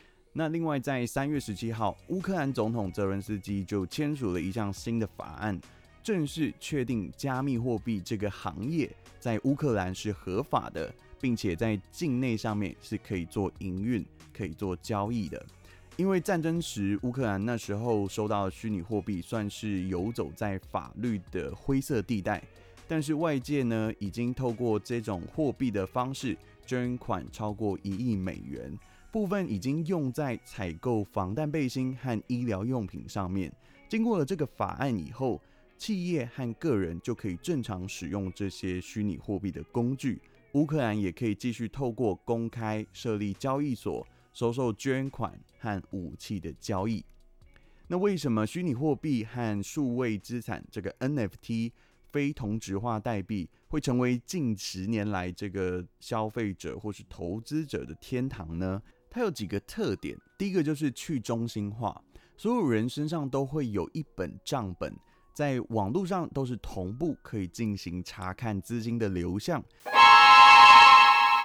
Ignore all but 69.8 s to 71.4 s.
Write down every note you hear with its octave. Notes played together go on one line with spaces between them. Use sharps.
G#5 A#5 C6 C#6 E6